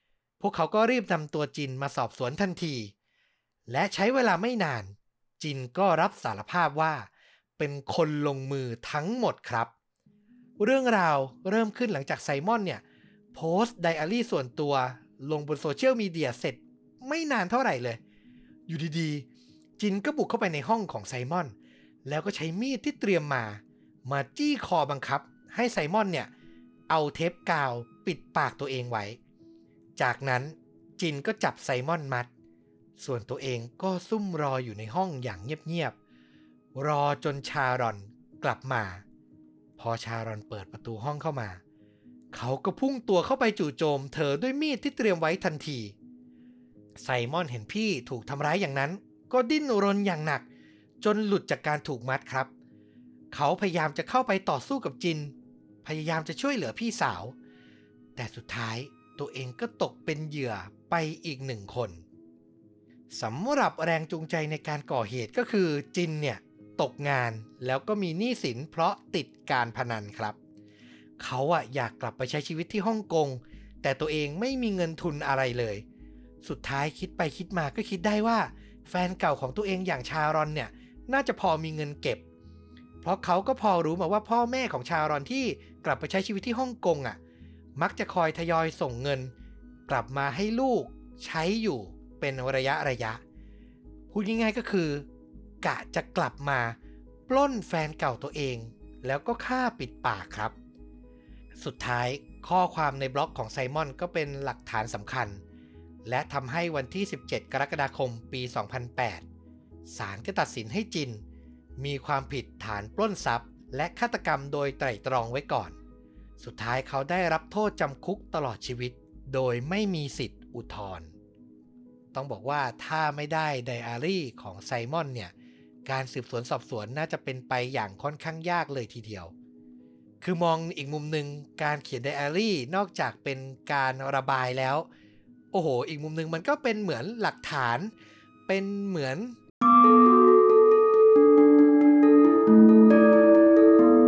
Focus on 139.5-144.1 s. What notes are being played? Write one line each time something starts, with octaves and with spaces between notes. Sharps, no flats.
B3 D6
A4
F#4
A4
A4
A4
A4
D4
D4
D4
D4
A4
E4
A3
A4
E4 D5
E4
E4
A4
B3